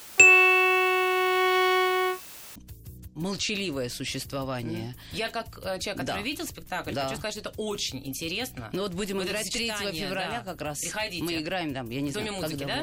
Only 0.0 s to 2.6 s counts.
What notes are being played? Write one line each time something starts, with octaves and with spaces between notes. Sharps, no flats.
F#4 E7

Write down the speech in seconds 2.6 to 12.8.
молчаливое существование. Я как э, человек, который да. видел спектакль, да. хочу сказать, что это очень интересно. Ну вот будем вот играть 3 февраля да. как раз. Приходите. Мы играем там, я не в знаю, Доме музыки, когда да?